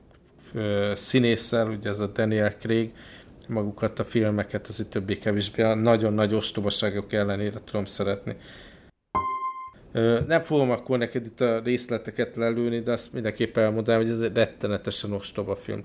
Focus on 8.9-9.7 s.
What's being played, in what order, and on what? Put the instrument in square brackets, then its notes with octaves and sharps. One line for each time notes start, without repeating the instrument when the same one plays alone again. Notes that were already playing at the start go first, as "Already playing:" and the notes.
[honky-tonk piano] C6